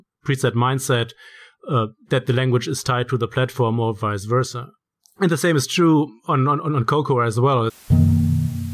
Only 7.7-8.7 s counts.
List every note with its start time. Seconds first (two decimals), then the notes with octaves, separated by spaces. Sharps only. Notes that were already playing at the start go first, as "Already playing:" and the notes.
7.90 F#2 B2 D#3 A#3